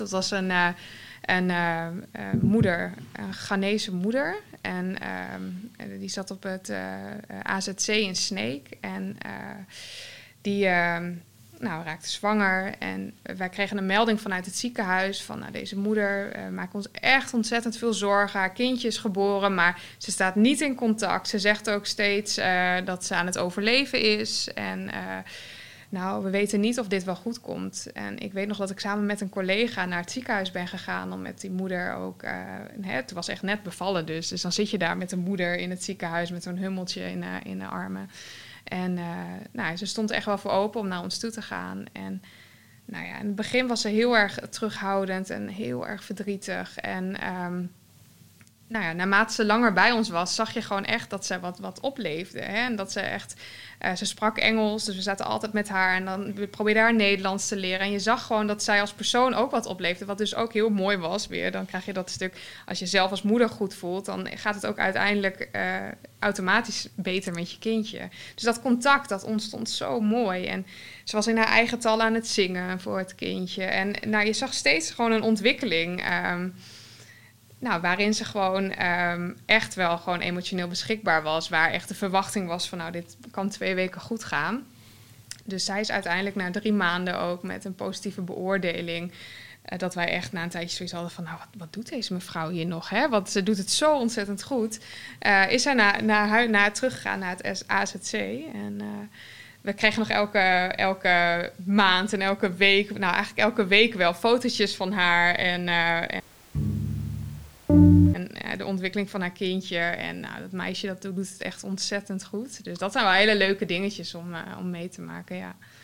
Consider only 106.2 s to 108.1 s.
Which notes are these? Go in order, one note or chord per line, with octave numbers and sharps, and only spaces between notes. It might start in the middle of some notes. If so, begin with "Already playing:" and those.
D2 G#2
F#1 F#2 F3 D4